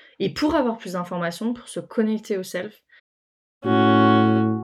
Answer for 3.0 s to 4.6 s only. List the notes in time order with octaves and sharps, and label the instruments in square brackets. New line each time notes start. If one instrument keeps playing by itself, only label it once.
[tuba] A2 [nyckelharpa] C#4 F#4